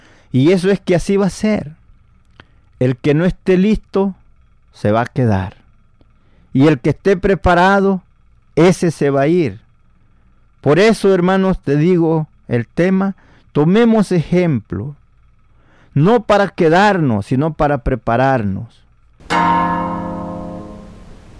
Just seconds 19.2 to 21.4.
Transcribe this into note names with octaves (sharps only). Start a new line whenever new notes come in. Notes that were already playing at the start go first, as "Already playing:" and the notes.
F2 G#2 A#5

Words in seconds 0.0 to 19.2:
Y eso es que así va a ser. El que no esté listo se va a quedar. Y el que esté preparado, ese se va a ir. Por eso, hermanos, te digo el tema, tomemos ejemplo. No para quedarnos, sino para prepararnos